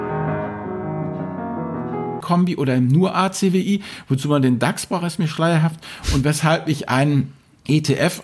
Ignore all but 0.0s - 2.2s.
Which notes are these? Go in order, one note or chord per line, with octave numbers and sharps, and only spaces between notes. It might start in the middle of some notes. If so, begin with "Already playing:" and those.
Already playing: E2 B2 G#3 D#4
D#3
G#2
G#2
F#3
D#3
F#2
F#2
A#3
E3
B2
G#4